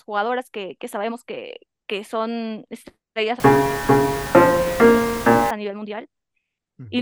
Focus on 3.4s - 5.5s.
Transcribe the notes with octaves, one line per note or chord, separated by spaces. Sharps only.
C#3
C#3
F3
A#3
A#2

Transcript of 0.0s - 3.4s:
jugadoras que, que sabemos que, que son estrellas